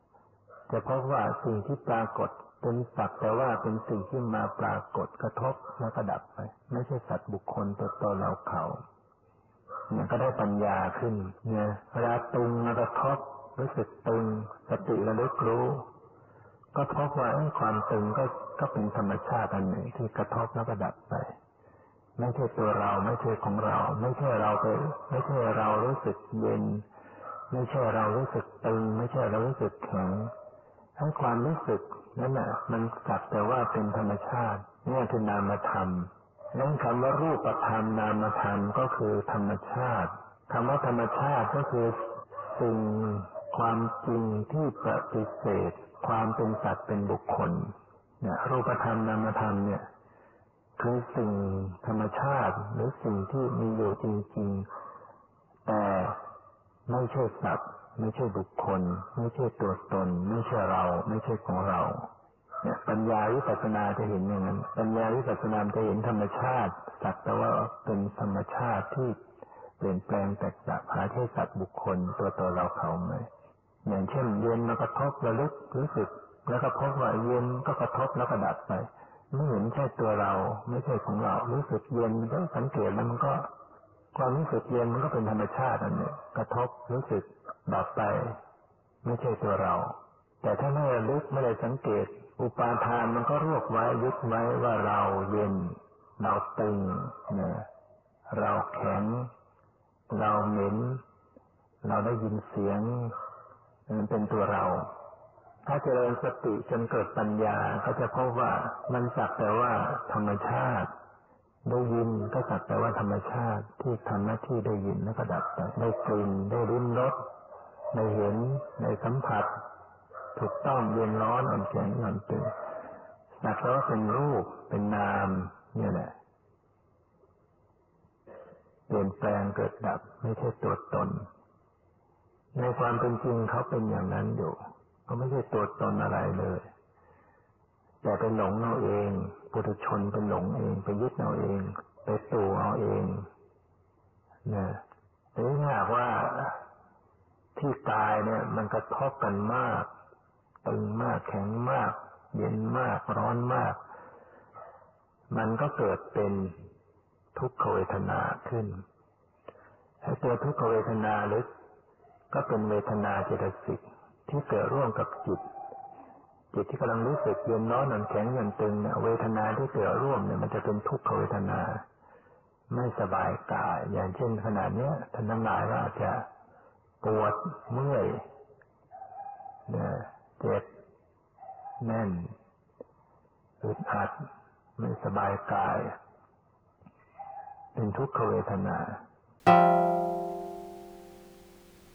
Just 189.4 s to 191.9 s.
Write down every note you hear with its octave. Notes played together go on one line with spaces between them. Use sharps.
F3 G3 E5